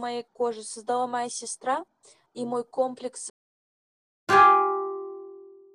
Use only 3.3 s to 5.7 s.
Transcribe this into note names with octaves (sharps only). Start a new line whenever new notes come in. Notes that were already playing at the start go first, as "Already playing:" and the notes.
F4 G4 G#4 G5 G#5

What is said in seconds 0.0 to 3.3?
моей кожи создала моя сестра, и мой комплекс